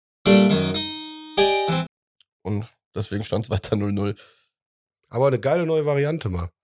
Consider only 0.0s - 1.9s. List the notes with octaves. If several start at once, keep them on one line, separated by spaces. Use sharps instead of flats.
A#2 G3 A3 D4 D5
F#2 D#3
D#4
G4 D5 D#5 G#5
E3 C4